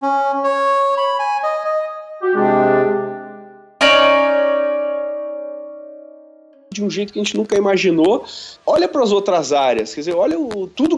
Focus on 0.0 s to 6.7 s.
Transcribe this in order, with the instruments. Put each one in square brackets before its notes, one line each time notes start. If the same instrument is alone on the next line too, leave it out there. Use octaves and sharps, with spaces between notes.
[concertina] C#4
C#5
B5
G#5
D#5
D#5
[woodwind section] F#4 G4
[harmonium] C3 C4 G4 [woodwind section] G#3 D4
[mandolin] C#4 D#4 C#5 D5